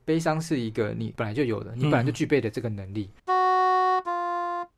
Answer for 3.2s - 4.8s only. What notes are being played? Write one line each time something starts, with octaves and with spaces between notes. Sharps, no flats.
F#4
F4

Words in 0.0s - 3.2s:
悲伤是一个你本来就有的，你本来就具备的这个能力。